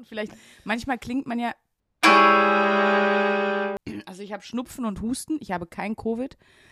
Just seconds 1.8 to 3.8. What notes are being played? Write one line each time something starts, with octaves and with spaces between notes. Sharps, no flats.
G3 G#3 E4 G#4 C#5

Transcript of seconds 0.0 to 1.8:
Vielleicht manchmal klingt man ja,